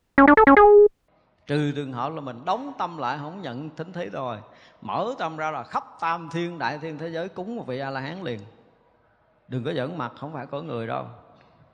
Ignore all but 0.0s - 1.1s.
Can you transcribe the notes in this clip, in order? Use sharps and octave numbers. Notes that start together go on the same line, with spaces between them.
C#4
D4
A4
C#4
G#4